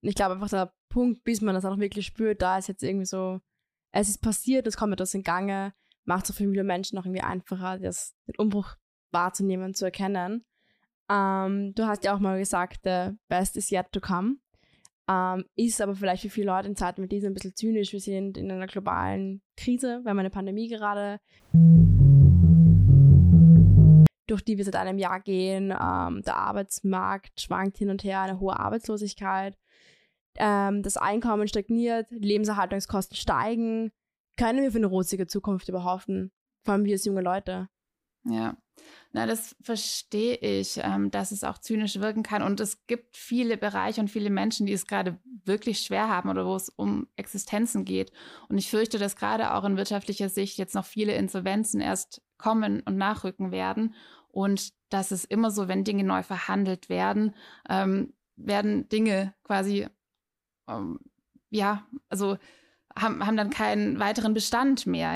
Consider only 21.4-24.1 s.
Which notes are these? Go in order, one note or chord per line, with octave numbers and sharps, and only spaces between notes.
E3
G1
C#3
F2
E3
G1
C#3
F2
E3
G1
D#3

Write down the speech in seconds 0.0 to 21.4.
Ich glaube einfach der Punkt, bis man das auch wirklich spürt, da ist jetzt irgendwie so, es ist passiert, es kommt etwas in Gange, macht auch für viele Menschen auch irgendwie einfacher, das, den Umbruch wahrzunehmen, zu erkennen. Ähm, du hast ja auch mal gesagt, the best is yet to come. Ähm, ist aber vielleicht für viele Leute in Zeiten mit diesen ein bisschen zynisch. Wir sind in einer globalen Krise, wir haben eine Pandemie gerade,